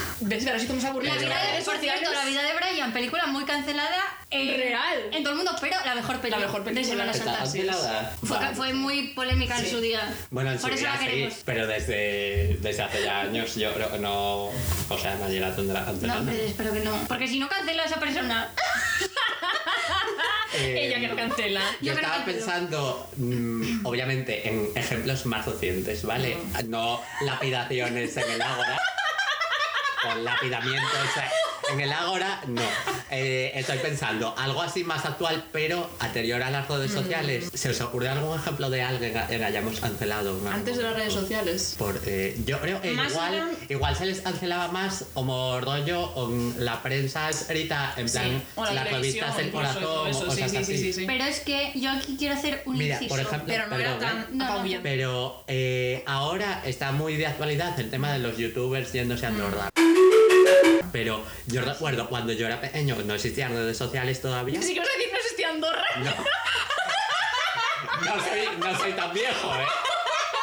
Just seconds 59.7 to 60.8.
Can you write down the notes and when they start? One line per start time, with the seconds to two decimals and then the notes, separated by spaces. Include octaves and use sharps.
59.77 E4
59.95 F#4
60.11 A4
60.29 F#4
60.46 C#5
60.64 E4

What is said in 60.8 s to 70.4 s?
Mm. Pero yo recuerdo cuando yo era pequeño, no existían redes sociales todavía. Sí que os decir, no existía Andorra. No. No soy, no soy tan viejo, ¿eh?